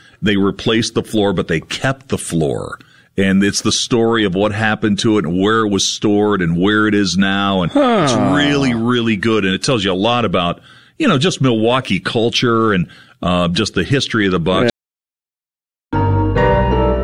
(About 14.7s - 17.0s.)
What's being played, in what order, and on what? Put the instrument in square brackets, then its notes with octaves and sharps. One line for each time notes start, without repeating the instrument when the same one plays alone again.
[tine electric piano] G1 A#4 [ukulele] D#4 C#5 A#5
[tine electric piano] B1 G3 A#5 [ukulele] B4 D5
[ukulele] E4 A4 D5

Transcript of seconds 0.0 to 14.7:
They replaced the floor, but they kept the floor. And it's the story of what happened to it and where it was stored and where it is now. And it's really, really good. And it tells you a lot about, you know, just Milwaukee culture and uh, just the history of the Bucks.